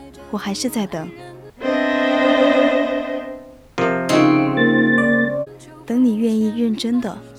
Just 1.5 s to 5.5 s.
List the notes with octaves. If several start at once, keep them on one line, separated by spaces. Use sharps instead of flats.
B3 C4 D4 C5 D#5 E5
C3 F3 A#4
C#3 C4 D#4 F4
A#3 A6
D5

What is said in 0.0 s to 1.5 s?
我还是在等，